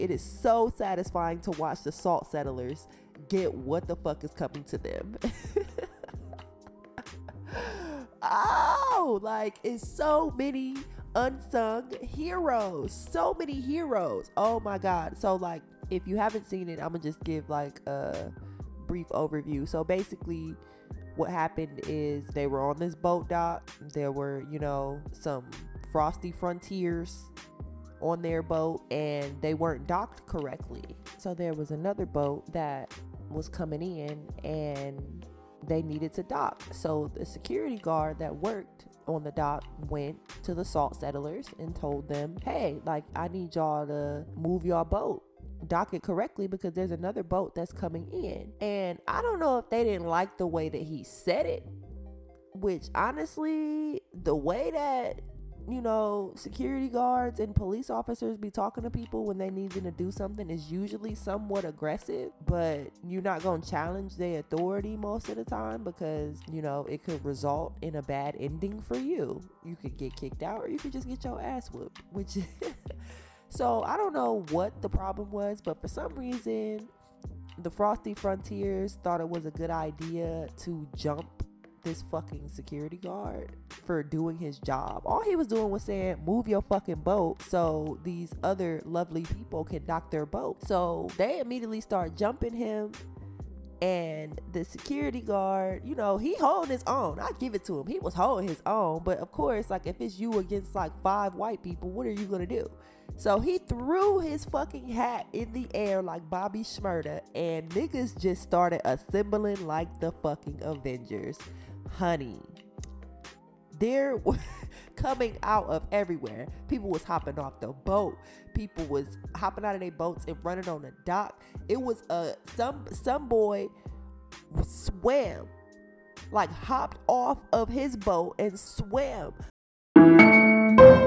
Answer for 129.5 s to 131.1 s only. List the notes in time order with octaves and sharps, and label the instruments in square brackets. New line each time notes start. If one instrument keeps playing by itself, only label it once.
[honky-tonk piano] E3
[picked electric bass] A3 [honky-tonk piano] C#7
[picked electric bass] C2 F2 B2 [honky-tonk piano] C5